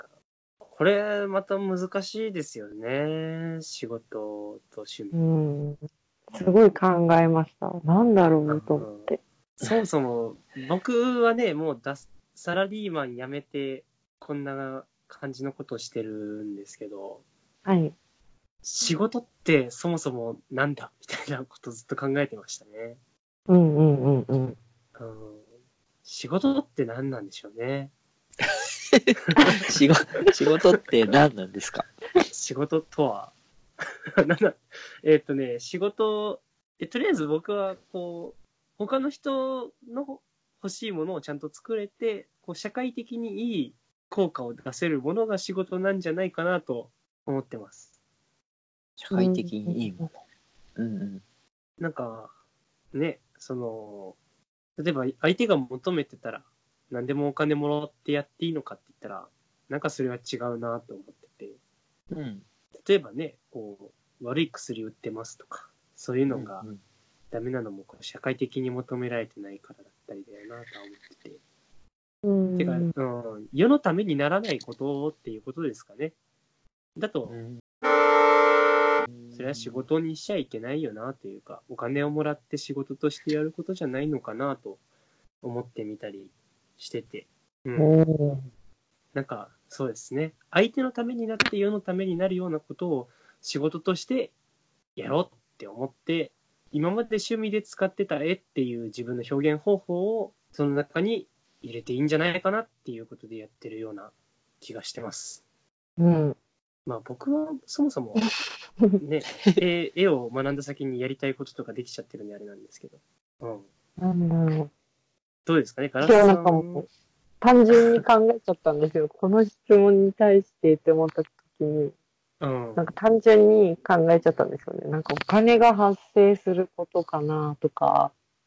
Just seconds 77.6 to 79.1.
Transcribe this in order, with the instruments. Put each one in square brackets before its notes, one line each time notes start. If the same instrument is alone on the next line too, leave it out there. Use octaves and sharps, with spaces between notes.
[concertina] C4 D4 A4 A#4